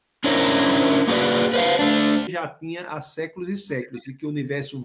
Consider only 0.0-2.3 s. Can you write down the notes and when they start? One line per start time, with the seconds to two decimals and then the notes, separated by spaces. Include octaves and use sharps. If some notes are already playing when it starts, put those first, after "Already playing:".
0.24 C#4 D4 E4 A#4 C5 C#5
1.08 A#3 F#4 G#4 B4 D5
1.54 B4 C5 F5
1.79 A3 D4